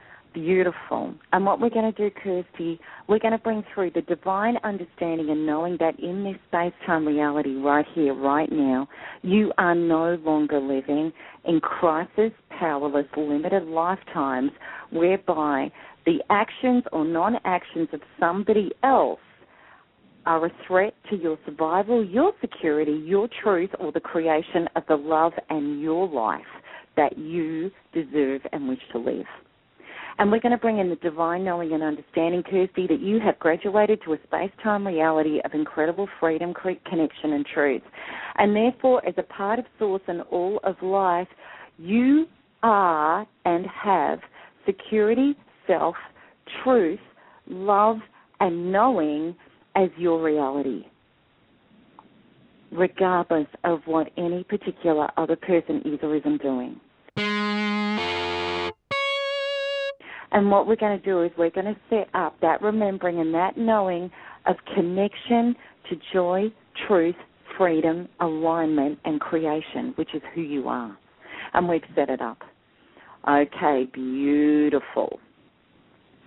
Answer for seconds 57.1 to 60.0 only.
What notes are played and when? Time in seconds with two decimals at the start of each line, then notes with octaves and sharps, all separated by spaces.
57.18 G#3
57.97 F4 A4
58.92 C#5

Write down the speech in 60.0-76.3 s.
And what we're going to do is we're going to set up that remembering and that knowing of connection to joy, truth, freedom, alignment, and creation, which is who you are. And we've set it up. Okay, beautiful.